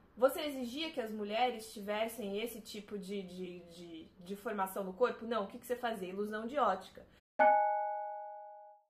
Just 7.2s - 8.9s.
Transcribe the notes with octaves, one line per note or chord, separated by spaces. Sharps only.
D#5 G#5 A5 F#6 C#7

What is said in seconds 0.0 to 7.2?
Você exigia que as mulheres tivessem esse tipo de, de, de, de formação no corpo? Não. O que, que você fazia? Ilusão de ótica.